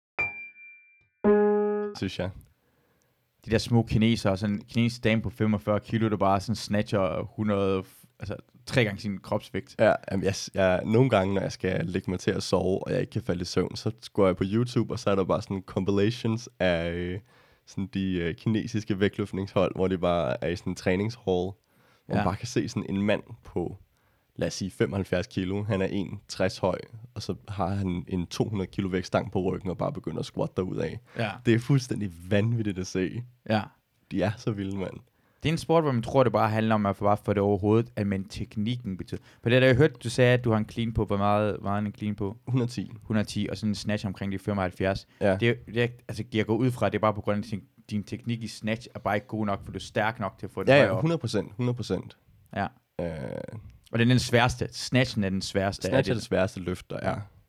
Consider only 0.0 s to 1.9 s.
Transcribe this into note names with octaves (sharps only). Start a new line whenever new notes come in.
D7
G#3